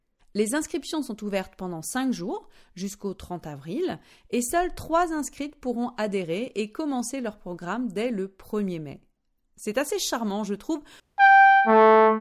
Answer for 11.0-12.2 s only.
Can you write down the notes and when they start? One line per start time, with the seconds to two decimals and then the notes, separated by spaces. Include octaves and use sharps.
11.19 G5
11.67 A3